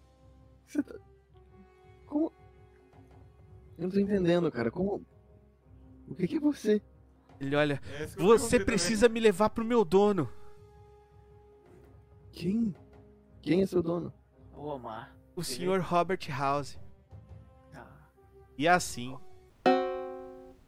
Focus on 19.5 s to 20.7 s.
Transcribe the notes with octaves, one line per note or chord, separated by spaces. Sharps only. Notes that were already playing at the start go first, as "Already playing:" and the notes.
C4 F#4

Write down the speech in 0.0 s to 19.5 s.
Você tá. Como. Eu não tô entendendo, cara. Como. O que, que é você? Ele olha. é Você precisa me levar pro meu dono. Quem? Quem é seu dono? Ô, Omar. O senhor Robert House. E assim